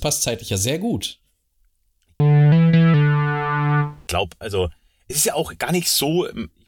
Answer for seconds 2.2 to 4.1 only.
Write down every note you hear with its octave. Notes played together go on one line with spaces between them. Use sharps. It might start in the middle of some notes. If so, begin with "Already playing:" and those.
Already playing: D3
E3
E3
D3